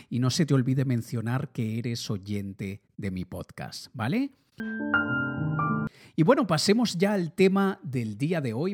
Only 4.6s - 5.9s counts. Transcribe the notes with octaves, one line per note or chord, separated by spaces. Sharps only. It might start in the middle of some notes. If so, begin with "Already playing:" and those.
Already playing: A3 G6
D4
F6
C3
D#3
D6
A3